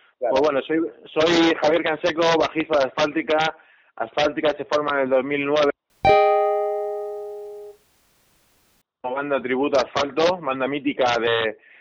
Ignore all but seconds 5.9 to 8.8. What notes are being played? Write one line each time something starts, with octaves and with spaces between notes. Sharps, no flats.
G#4 D#5 G5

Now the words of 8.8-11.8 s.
como banda tributo a Asfalto, banda mítica de,